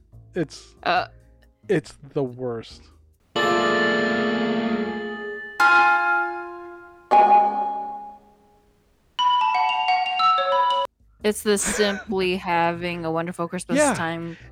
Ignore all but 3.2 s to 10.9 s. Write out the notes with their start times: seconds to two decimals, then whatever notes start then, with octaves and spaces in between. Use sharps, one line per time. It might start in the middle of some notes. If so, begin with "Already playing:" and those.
3.36 A3 A#3 F4 G#4 A4 D5 A6 F#7
5.60 F4 G#5 F6
7.11 C#3 G#3 G#5
9.19 B5
9.41 A5
9.55 F#5
9.69 F7
9.88 F#5
10.06 F7
10.19 E6
10.38 C#5
10.52 B5
10.70 F#7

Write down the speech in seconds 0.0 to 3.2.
It's Uh it's the worst.